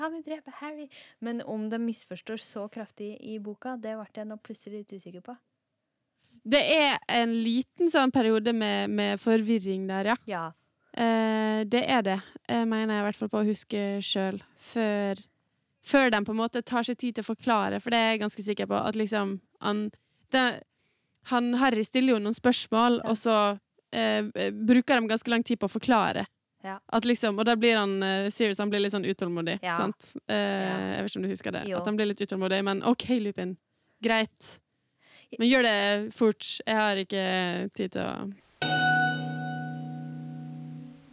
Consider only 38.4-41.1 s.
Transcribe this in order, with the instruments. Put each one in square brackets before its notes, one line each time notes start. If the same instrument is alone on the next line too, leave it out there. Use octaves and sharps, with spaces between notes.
[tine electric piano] D#3 B3 C#4 [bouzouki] F#5